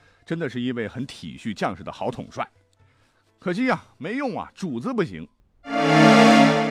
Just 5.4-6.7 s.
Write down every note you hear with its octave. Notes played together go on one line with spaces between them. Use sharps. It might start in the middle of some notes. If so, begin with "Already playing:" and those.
D#3 A3 C#4 D5 F5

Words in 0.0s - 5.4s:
真的是一位很体恤将士的好统帅。可惜呀，没用啊，主子不行。